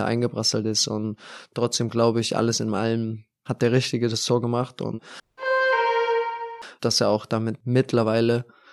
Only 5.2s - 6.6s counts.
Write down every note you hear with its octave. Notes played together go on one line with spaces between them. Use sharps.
C5
A#4